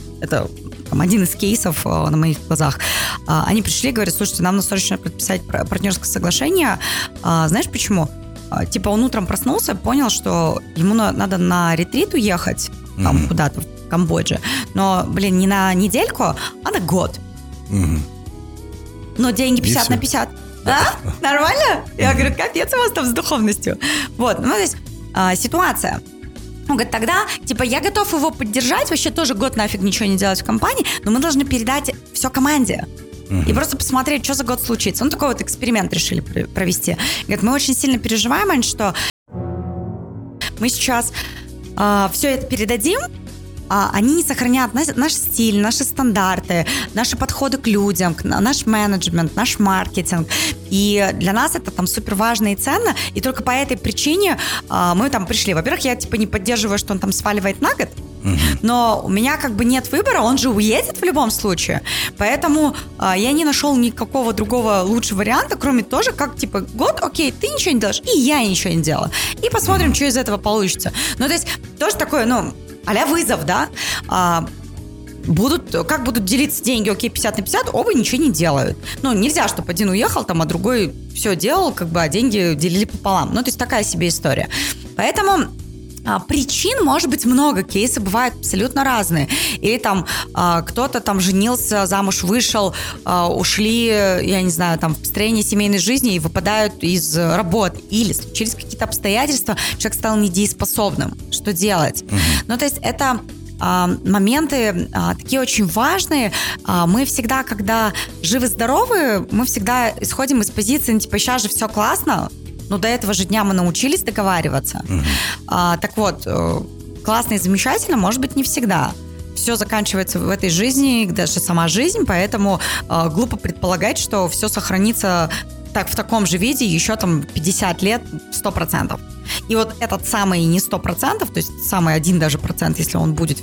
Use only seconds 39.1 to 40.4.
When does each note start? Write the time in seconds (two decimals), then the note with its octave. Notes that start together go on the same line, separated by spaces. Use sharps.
39.31 F2 B2 F#3
39.74 A1 E2
40.10 A#2